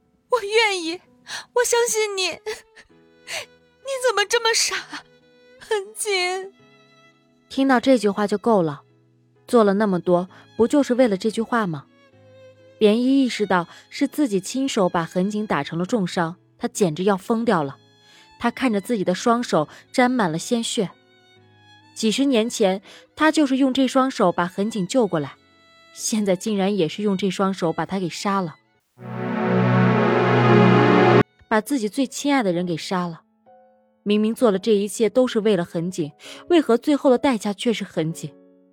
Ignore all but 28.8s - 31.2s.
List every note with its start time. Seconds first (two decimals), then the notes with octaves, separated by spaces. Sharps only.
28.96 B2 F#3 A3
29.74 F4 G#4
30.53 D4 F#4